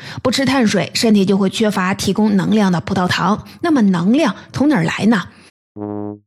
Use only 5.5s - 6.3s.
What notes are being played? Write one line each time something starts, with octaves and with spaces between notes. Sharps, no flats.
G#2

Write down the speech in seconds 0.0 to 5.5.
不吃碳水，身体就会缺乏提供能量的葡萄糖。那么能量从哪儿来呢？